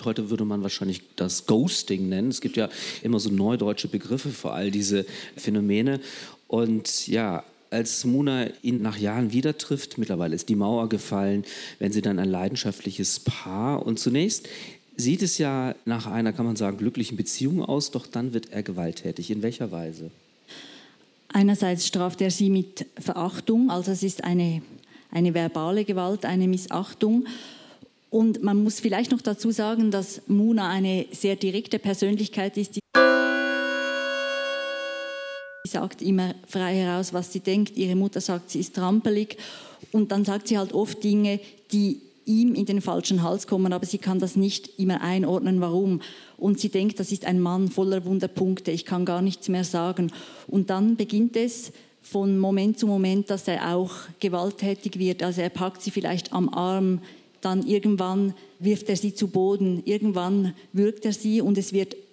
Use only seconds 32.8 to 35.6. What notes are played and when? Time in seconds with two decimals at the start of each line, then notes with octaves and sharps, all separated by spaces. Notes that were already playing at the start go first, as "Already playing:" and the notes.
32.95 C4 E4 C5 C#5 D6 F#6 G#6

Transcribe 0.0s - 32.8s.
Heute würde man wahrscheinlich das Ghosting nennen. Es gibt ja immer so neudeutsche Begriffe für all diese Phänomene. Und ja, als Muna ihn nach Jahren wieder trifft, mittlerweile ist die Mauer gefallen, wenn sie dann ein leidenschaftliches Paar und zunächst sieht es ja nach einer, kann man sagen, glücklichen Beziehung aus, doch dann wird er gewalttätig. In welcher Weise? Einerseits straft er sie mit Verachtung, also es ist eine, eine verbale Gewalt, eine Missachtung. Und man muss vielleicht noch dazu sagen, dass Muna eine sehr direkte Persönlichkeit ist, die